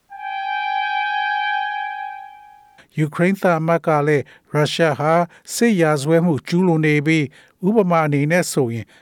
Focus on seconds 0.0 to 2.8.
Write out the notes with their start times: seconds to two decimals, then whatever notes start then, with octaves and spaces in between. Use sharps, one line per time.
0.12 G5 G#5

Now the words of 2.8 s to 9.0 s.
ယူကရိန်းသားမကလည်းရုရှားဟာစစ်ရာဇဝဲမှုကျူးလွန်နေပြီးဥပမာအနေနဲ့ဆိုရင်